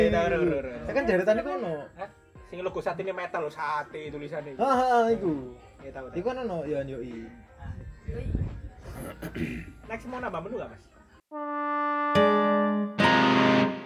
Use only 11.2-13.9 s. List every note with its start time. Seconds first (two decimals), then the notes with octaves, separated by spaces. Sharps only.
11.33 D4
12.15 G#3 D5
13.00 C3 F3 G#3 D#5 A#5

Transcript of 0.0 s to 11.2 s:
Iya, iya, bener. Ya kan deretan itu ono. Sing logo saat ini metal loh sate tulisannya Haha, iku. ya tahu Iku kan ono ya yoi. Next mau nambah menu gak mas